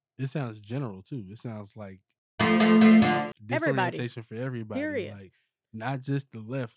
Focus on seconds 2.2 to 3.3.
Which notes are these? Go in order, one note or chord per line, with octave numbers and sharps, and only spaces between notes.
F3 A3
F3 A3
F3 A3
D3 F3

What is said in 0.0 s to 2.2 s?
it sounds general too. It sounds like